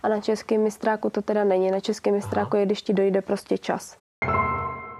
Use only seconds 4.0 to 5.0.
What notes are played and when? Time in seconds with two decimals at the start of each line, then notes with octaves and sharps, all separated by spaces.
4.22 C7
4.28 E6
4.34 C6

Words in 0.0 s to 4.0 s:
a na českém mistráku to teda není. Na českém mistráku Aha. je, když ti dojde prostě čas.